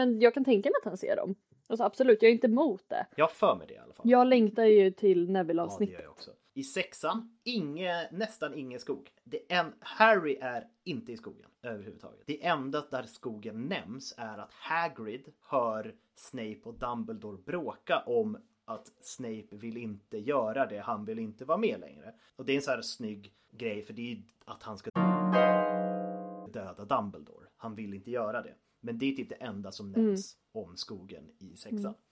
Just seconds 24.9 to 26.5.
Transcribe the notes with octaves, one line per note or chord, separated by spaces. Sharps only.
F#3 A#3 D4 D#4 F4
G#4 B4 C5 D#5 F5 F#5